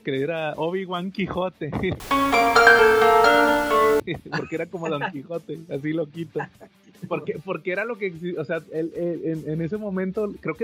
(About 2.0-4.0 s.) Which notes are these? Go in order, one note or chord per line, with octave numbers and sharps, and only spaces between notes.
C#4
A#3 D6
A#3 F6
G6
A4
A#3
D4 F6
D4
A3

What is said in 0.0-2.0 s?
que era Obi-Wan Quijote,